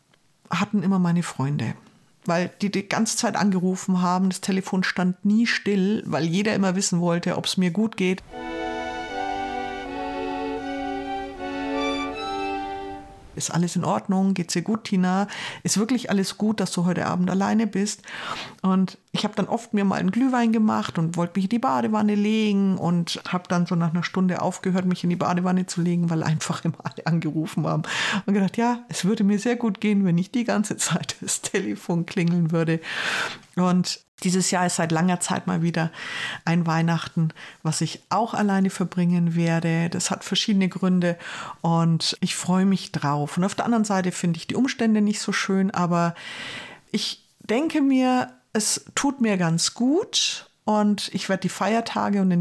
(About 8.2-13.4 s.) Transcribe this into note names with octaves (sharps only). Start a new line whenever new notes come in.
B3 E4 A4 F#5
B3 D4 G4
C#4 F#4 A4
C#4 G4 F#5
G5
A3 C#4 F#4 A4 F#5
D6
D4 G4 E6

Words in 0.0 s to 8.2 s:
hatten immer meine Freunde weil die die ganze Zeit angerufen haben. Das Telefon stand nie still, weil jeder immer wissen wollte, ob es mir gut geht.